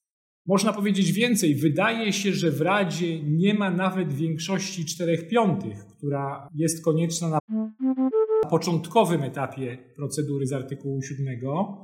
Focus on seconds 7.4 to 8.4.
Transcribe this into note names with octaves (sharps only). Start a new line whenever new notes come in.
A3
C4
C4
A4
A4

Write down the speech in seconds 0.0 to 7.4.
Można powiedzieć więcej. Wydaje się, że w Radzie nie ma nawet większości czterech piątych, która jest konieczna na